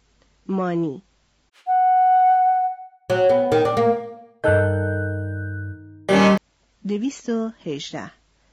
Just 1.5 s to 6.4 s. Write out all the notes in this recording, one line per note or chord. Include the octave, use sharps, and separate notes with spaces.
F#5
F#3
B3
D#3
D4
A#3
G2 D#3 A4 F#6 G6
A#2 D#3 G3 C#4 D4 D5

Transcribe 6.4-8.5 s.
دویست و هجده.